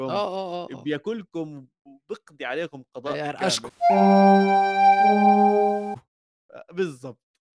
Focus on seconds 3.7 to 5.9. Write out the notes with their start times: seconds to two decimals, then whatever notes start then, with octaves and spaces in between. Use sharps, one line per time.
3.81 F5
3.90 G3 G5 A#5
5.01 G#3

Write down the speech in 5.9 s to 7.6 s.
آه، بالضبط.